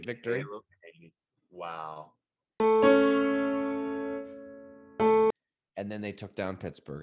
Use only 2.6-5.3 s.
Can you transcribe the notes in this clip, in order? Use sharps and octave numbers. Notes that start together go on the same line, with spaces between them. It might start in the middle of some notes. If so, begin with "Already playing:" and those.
Already playing: A3 A4
C#4 C#5
A3 A4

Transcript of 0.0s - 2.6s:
victory Wow.